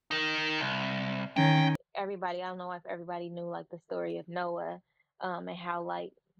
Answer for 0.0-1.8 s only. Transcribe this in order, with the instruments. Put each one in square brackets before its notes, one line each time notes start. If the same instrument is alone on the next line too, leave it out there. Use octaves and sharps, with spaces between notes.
[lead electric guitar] D#4 A#4
C2
[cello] D#3 C#4 [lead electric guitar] G5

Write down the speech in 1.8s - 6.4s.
everybody, I don't know if everybody knew like the story of Noah, um, and how like